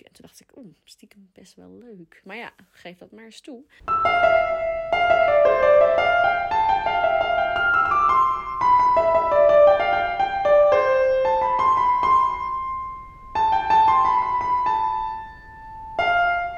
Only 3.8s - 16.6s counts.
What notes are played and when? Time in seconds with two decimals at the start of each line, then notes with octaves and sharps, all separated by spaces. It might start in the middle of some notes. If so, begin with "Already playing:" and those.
3.88 E6
4.05 F5
4.23 E5
4.93 F5
5.10 E5
5.28 D5
5.45 C5
5.63 D5
5.81 E5
5.98 F5
6.24 G5
6.51 A5
6.69 G5
6.86 F5
7.03 E5
7.21 F5
7.38 G5
7.56 F6
7.74 E6
7.85 E6
7.91 D6
8.09 C6
8.61 B5
8.79 B5
8.97 E5
9.15 E5
9.31 D5
9.49 D5
9.67 G5
9.80 F5
9.93 G5
10.20 G5
10.45 D5
10.72 C5
11.25 A5
11.41 B5
11.59 C6
11.77 B5
12.03 C6
13.35 A5
13.52 G5
13.70 A5
13.88 C6
14.05 B5
14.22 B5
14.41 B5
14.66 A5
15.99 F5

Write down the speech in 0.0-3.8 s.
En toen dacht ik, oeh, stiekem best wel leuk. Maar ja, geef dat maar eens toe.